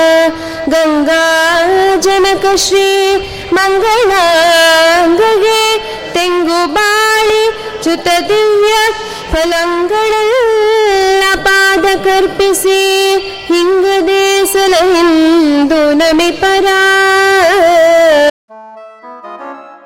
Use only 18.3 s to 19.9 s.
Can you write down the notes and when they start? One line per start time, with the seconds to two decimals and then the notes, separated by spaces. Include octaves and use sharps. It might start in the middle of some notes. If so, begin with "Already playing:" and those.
18.49 A3
18.77 E5
19.03 B3 E4
19.24 G#3 F4 D#5 D#6
19.39 C#4 D4 F4 C#5
19.53 E6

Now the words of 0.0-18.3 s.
ಗಂಗಾ ಜನಕ ಶ್ರೀ ಮಂಗಳಾಂಗಗೆ ತೆಂಗು ಬಾಳಿ ಚ್ಯುತ ದಿವ್ಯ ಫಲಂಗಳೆಲ್ಲ ಪಾದ ಕರ್ಪಿಸಿ ಹಿಂಗದೆ ಸಲಹಿಂದು ನಮಿಪರ